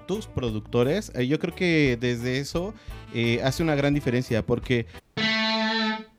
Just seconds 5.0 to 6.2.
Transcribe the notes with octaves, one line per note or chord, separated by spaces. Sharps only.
A3